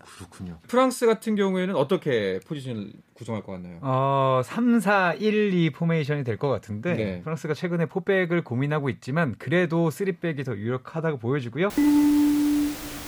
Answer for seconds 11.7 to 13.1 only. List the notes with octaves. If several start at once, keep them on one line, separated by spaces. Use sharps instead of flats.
D4